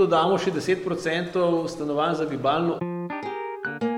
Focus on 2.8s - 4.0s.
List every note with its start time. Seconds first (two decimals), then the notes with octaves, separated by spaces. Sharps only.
2.81 F3
3.10 D4 D#4 G4
3.23 G4 G#4 A#4
3.65 D3 A#3 F#6
3.81 A#3 G#5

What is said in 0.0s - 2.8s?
dodamo še 10% stanovanj za gibalno